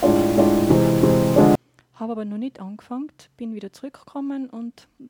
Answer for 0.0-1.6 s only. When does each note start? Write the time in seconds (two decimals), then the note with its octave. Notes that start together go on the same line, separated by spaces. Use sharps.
0.02 A2 G#3 D4 F4
0.36 A2 G#3 D4 F4
0.69 C3 E3 G#3 C4
1.03 C3 E3 G#3 C4
1.36 D3 F3 G#3 D4